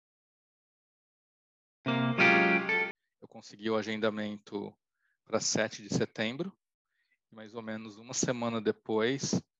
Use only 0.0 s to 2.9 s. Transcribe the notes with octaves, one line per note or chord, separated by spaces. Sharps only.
C3 A#3
F#3 G#3 C#4 F4 G4
A4